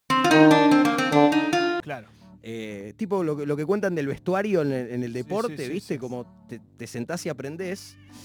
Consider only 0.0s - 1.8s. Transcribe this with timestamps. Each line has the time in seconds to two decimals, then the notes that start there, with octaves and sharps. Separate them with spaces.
0.10 C4
0.24 F4
0.31 D#3 D#4
0.51 D4
0.71 C4
0.85 A#3
0.98 C4
1.12 D3 D4
1.32 D#4
1.53 F4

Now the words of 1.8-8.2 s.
Claro. Eh, tipo lo, que- lo que cuentan del vestuario en el, en el Sí, deporte, sí, sí, ¿viste? sí. Como te, te sentás y aprendés.